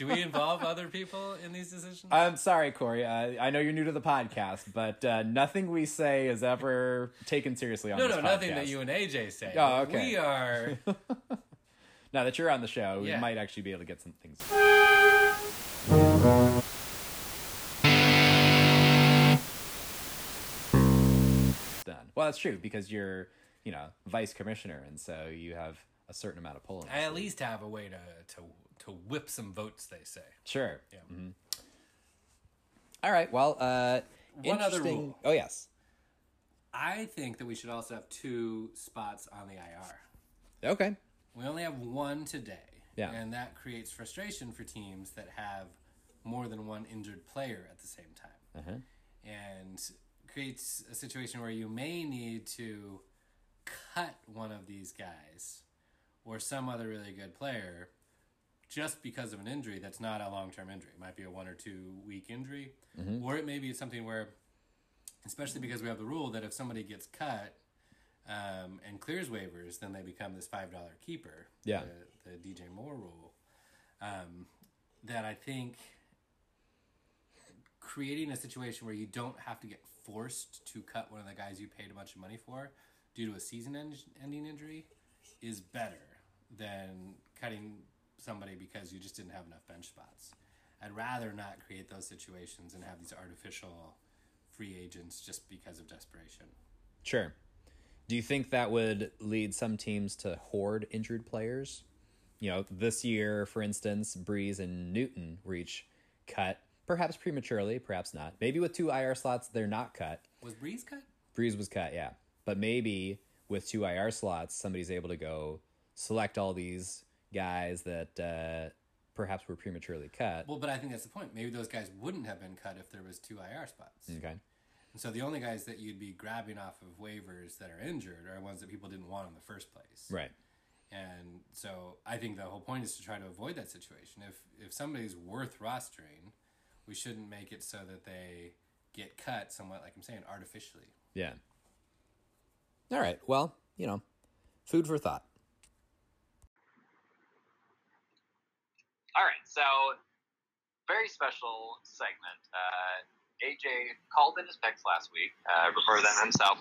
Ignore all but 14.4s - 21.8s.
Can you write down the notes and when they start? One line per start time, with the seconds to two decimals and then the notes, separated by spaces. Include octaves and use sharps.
14.53 G#4 G5
15.86 F#1 D#3
16.20 B2
17.84 D3 B3
20.74 C2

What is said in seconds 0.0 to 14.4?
Do we involve other people in these decisions? I'm sorry, Corey. Uh, I know you're new to the podcast, but uh, nothing we say is ever taken seriously on no, this no, podcast. nothing that you and AJ say. Oh, okay. We are. Now that you're on the show, we might actually be able to get some things